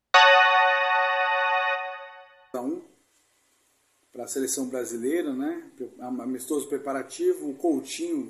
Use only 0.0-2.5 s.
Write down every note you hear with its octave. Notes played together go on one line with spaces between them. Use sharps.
C#5 F#5 A5 D#6 F#6 A#6